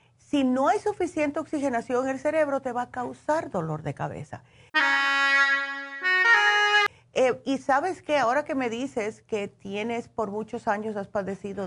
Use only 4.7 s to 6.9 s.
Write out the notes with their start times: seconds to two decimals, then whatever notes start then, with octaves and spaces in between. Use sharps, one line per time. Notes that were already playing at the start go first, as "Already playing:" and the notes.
4.75 D#4
4.80 C#4
6.03 F#4
6.24 A#4
6.34 G#4